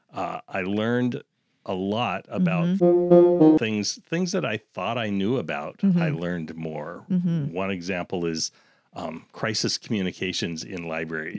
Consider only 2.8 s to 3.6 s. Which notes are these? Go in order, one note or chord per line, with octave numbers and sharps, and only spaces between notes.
F3
F3
D#3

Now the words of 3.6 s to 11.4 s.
things things that I thought I knew about. Mhm. I learned more. Mhm. One example is um, crisis communications in libraries.